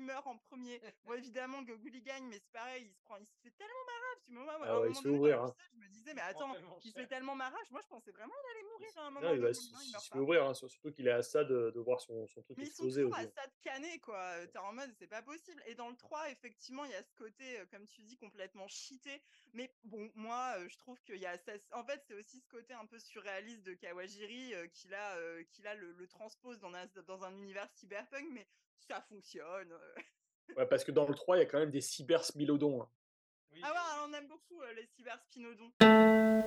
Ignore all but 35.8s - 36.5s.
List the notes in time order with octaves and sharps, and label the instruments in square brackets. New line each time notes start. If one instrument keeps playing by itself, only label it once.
[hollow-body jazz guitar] A3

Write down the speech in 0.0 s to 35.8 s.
meurt en premier. Bon, évidemment, Gogul il gagne, mais c'est pareil, il se prend, il se fait tellement marrage. Tu vois, moi, Ah ouais, il donné, ouvrir, hein. ça, je me disais, mais attends, il se fait tellement marage. Moi, je pensais vraiment qu'il allait mourir à un moment. Non, il va, il il se fait ouvrir, hein, sur- surtout qu'il est à ça de, de voir son, son truc Mais ils sont exploser toujours aussi. à ça de canner, quoi. Euh, T'es en mode, c'est pas possible. Et dans le 3, effectivement, il y a ce côté, euh, comme tu dis, complètement cheaté. Mais bon, moi, euh, je trouve qu'il y a ça. En fait, c'est aussi ce côté un peu surréaliste de Kawajiri euh, qu'il a, euh, qu'il a le, le transpose dans un, dans un univers cyberpunk, mais ça fonctionne. euh. Ouais, parce que dans le 3, il y a quand même des cyber-smilodons. hein. Oui. Ah ouais, on aime beaucoup euh, les cyberspinodons.